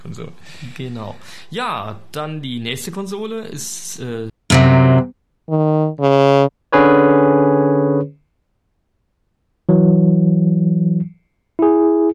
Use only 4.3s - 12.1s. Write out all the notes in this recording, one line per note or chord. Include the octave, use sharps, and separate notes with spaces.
F#2 C3 F#3
D#3
C#3
D3 C#4 G#4 B4 C#5
E3 F#3
E4 G#4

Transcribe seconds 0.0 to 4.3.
Console. Genau. Ja, dann die nächste Konsole ist äh,